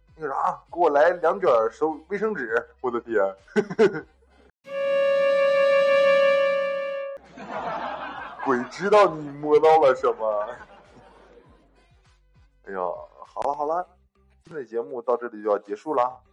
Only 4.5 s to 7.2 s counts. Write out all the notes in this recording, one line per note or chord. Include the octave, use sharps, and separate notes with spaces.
C#5 D5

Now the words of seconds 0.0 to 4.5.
那个啥，给我来两卷手卫生纸！我的天，